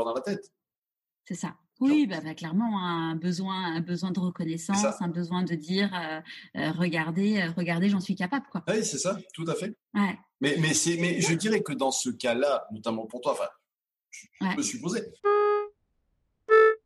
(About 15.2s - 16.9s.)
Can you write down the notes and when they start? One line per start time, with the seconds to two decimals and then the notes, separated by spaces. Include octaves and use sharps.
15.25 G#4
16.50 A4